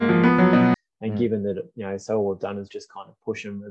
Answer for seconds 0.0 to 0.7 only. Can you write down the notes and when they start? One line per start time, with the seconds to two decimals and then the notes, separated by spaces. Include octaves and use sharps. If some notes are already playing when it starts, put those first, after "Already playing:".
Already playing: G#2 A#3
0.09 F3
0.24 B3
0.38 F#3
0.53 B2